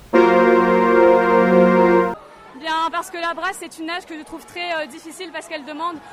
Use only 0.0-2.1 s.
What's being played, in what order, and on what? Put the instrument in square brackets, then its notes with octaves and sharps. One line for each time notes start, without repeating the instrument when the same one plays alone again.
[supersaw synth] F#3 A#3 F4 A#4 C5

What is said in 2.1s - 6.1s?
Bien, parce que la brasse, c'est une nage que je trouve très euh, difficile parce qu'elle demande